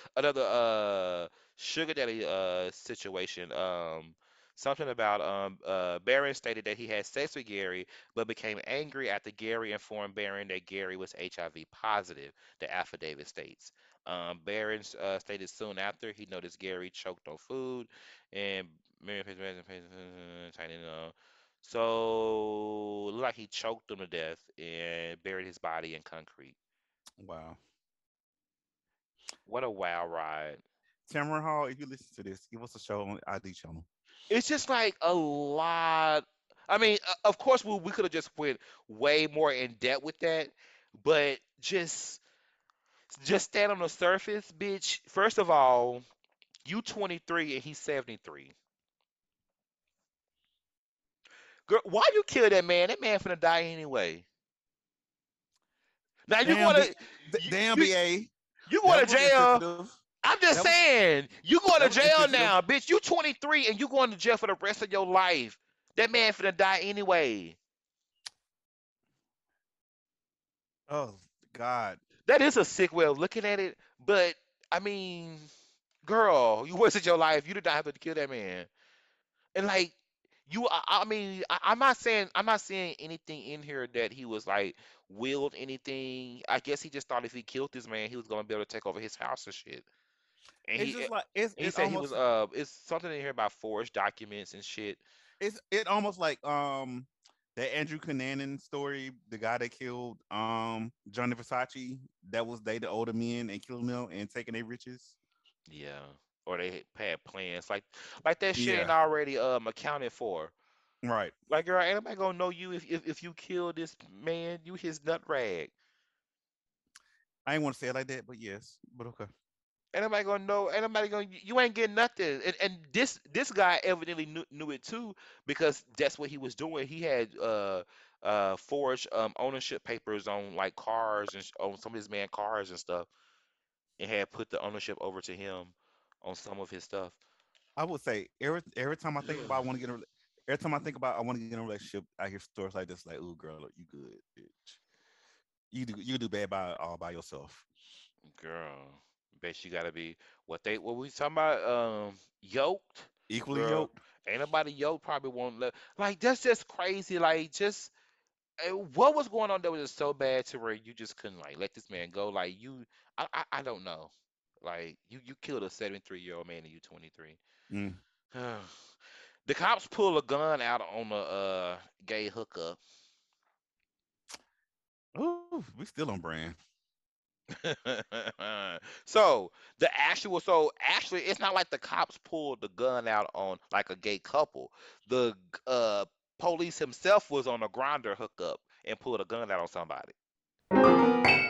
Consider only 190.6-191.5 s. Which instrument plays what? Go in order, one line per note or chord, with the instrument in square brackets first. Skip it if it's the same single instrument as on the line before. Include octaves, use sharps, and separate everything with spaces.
[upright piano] F#3 G#3 C4
[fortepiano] F3 A#3 C4 [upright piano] G#5 D6
[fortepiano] B3 A#4
[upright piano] F5 [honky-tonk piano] C#7 E7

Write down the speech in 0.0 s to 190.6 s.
another uh, sugar daddy uh, situation. Um, something about um, uh, Barron stated that he had sex with Gary, but became angry after Gary informed Barron that Gary was HIV positive. The affidavit states. Um, Barron uh, stated soon after he noticed Gary choked on food, and. So looked like he choked him to death and buried his body in concrete. Wow. What a wow ride. Tamron Hall, if you listen to this, give us a show on ID channel. It's just like a lot. I mean, of course, we, we could have just went way more in depth with that, but just just stand on the surface, bitch. First of all, you 23 and he's 73. Girl, why you kill that man? That man finna die anyway. Now you Damn, going to B- you, damn you, BA. You going That to jail. I'm just That was saying, you going to jail now, bitch. You 23 and you going to jail for the rest of your life. That man finna die anyway. Oh God. That is a sick way of looking at it, but I mean, girl, you wasted your life. You did not have to kill that man. And like you, I, I mean, I, I'm not saying I'm not saying anything in here that he was like willed anything. I guess he just thought if he killed this man, he was gonna be able to take over his house and shit. And It's he just like it's he it's said he was uh, it's something in here about forged documents and shit. it's it almost like um that Andrew Cunanan story, the guy that killed um Gianni Versace, that was they the older men and killing them and taking their riches. Yeah, or they had plans like like that shit ain't already um accounted for. Right. Like, girl, ain't nobody gonna know you if, if if you kill this man. You his nut rag. I ain't want to say it like that, but yes, but okay. Ain't nobody gonna know. Ain't nobody gonna. You ain't getting nothing. And, and this this guy evidently knew, knew it too because that's what he was doing. He had uh uh forged um ownership papers on like cars and on some of his man cars and stuff, and had put the ownership over to him on some of his stuff. I would say every every time I think about I want to get a every time I think about I want to get in a relationship, I hear stories like this, like, "Oh, girl, you good, bitch. You do you do bad by all by yourself." Girl, bet you gotta be what they what we talking about um yoked. Equally Girl, yoked. ain't nobody yoked probably won't let like that's just crazy. Like just eh, what was going on that was just so bad to where you just couldn't like let this man go. Like you, I I, I don't know. Like you you killed a 73 year old man and you 23. Mm. The cops pull a gun out on a uh, gay hookup. Oh, we still on brand. so the actual so actually it's not like the cops pulled the gun out on like a gay couple the uh police himself was on a Grindr hookup and pulled a gun out on somebody